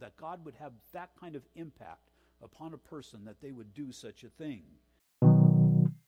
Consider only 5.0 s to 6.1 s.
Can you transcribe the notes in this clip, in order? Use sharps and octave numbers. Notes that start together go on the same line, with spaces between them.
B2 D#3 F#3